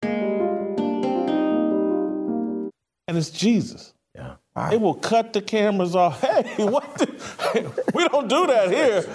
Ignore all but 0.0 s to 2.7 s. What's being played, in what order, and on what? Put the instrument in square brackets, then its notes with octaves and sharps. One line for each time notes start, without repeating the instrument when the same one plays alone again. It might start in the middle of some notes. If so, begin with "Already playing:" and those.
[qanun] G#3 [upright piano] A#3
[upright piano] G3
F4
G3
[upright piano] A#3 [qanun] D4
[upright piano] G3
[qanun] C4
[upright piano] F4
[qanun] D#4
[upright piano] G3
A#3
G3
F4
G3
A#3
G3